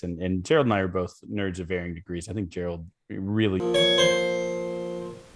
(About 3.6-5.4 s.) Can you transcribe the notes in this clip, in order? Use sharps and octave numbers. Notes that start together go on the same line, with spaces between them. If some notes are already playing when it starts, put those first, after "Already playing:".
Already playing: A#2 F3
C#5
C5